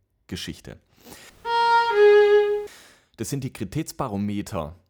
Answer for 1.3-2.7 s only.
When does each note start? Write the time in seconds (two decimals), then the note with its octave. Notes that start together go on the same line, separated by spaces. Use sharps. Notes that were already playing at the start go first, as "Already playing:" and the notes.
1.47 A#4
1.93 G#4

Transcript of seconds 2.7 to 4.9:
Das Integritätsbarometer